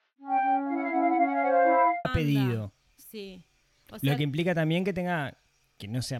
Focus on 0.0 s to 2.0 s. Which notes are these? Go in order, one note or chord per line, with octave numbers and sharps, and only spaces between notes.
C#4
G5
C#4
E4 F5
F#5
F5
C#4 F#5
F5
F#5
C#4 F5
F#5
F5
C5 F#5
F5
E4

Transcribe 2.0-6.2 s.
a pedido. Sí. O sea, Lo que implica también que tenga, que no sea